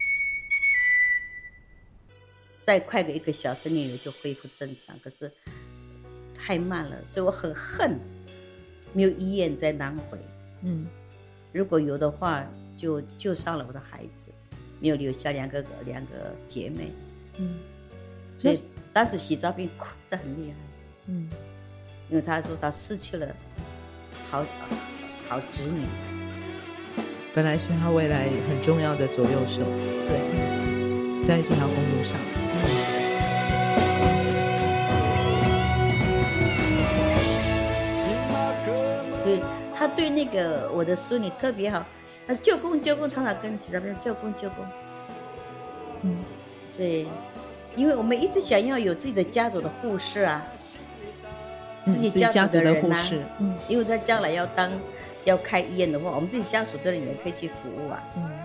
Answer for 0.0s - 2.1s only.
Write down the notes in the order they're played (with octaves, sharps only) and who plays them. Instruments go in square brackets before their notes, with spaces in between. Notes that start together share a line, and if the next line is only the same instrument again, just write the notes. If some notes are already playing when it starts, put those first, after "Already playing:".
Already playing: [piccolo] C#7
C#7
C#7
B6